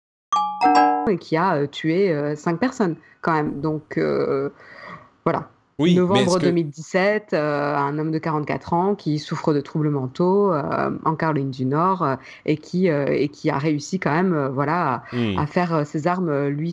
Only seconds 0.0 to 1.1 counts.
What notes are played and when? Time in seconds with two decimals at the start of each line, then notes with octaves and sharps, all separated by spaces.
0.32 G#5 D6
0.61 D4 A#4 F#5 A#5
0.75 D4 A#4 D5 F#5 G#5 B5